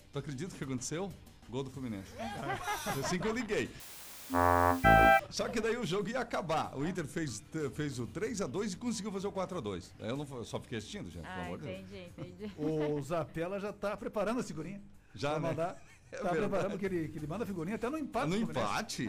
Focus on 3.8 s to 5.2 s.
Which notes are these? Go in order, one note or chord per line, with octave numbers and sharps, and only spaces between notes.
F2
A1 E5 G5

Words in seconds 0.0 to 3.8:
Tu acredita que aconteceu? Gol do Fluminense. Assim que eu liguei.